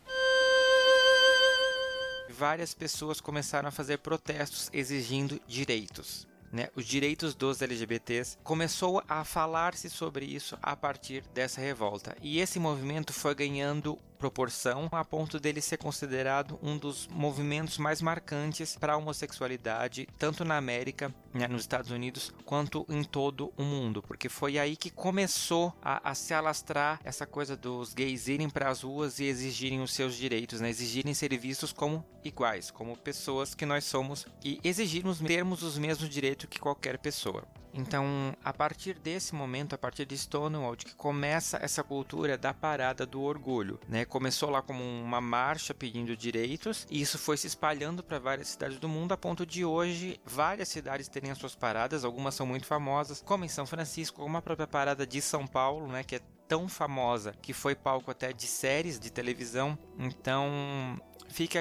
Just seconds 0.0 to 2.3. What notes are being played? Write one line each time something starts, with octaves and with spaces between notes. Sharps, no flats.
C5 G6